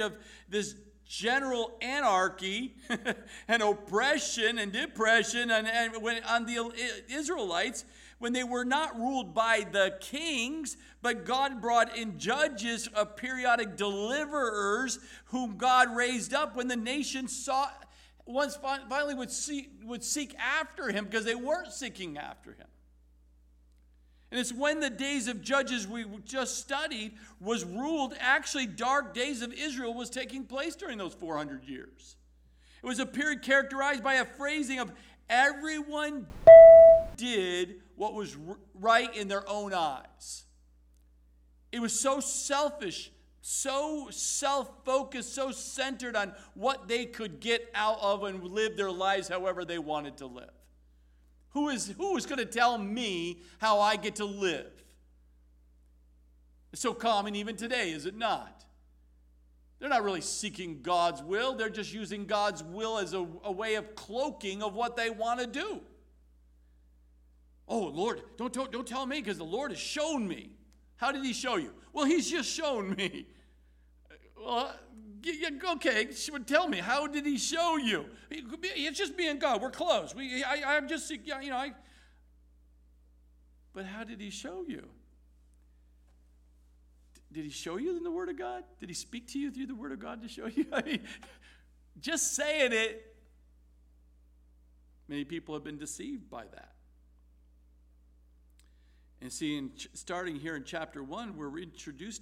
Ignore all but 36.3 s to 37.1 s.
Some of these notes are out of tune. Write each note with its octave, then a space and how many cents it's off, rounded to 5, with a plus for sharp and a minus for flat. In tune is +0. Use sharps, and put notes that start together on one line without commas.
E5 +0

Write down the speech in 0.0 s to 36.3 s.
of this general anarchy and oppression and depression and, and when, on the Israelites when they were not ruled by the kings, but God brought in judges of periodic deliverers whom God raised up when the nation saw once finally would seek, would seek after him because they weren't seeking after him. And it's when the days of Judges we just studied was ruled, actually, dark days of Israel was taking place during those 400 years. It was a period characterized by a phrasing of everyone